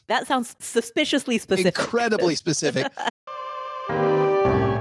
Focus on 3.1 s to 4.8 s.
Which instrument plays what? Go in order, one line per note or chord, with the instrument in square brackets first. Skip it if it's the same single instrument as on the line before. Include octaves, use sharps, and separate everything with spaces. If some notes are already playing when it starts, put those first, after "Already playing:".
[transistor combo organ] C5 D5
[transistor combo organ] D#3 C4 B4 [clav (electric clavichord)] A#3 [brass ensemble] G4 D5
[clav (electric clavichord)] C2 F#2 [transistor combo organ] A2 C#5 G#5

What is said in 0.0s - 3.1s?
That sounds suspiciously specific. Incredibly specific.